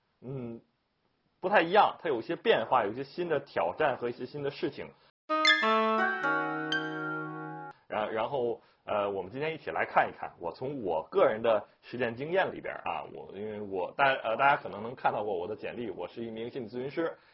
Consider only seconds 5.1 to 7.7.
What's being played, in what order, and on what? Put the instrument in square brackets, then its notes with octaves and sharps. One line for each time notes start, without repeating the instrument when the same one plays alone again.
[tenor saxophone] D#4
[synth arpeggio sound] G#6 A6 C7
[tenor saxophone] A3 [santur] E6
[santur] F#4 F#5 G5
[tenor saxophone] D#3 [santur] C#4
[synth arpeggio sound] G6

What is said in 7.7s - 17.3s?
然然后呃我们今天一起来看一看，我从我个人的实践经验里边啊，我因为我大呃大家可能能看到过我的简历，我是一名心理咨询师。